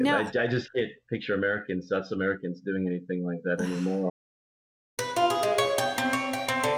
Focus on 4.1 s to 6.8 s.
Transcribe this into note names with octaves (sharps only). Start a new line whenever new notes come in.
B4
F4
G#4
G#3
C#5
G5
C4
C#5
G5
C4
D3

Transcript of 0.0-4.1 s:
Now, I, I, just can't picture Americans, us Americans, doing anything like that anymore.